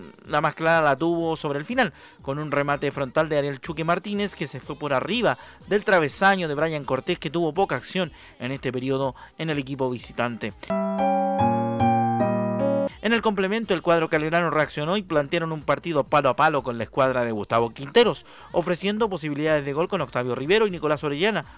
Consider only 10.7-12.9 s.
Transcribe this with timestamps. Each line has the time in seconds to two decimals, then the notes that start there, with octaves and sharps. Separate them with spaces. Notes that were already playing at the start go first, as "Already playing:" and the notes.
Already playing: G3 E5
10.98 C#4 G5
11.39 A#2 G#5
11.80 A#2 G5
12.20 G3 D#5
12.59 C#4